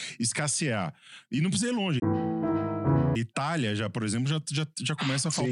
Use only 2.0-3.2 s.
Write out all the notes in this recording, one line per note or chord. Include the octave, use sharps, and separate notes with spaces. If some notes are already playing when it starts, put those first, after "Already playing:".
A2 E3
G#2 D#3 E4
E2 C#3 E3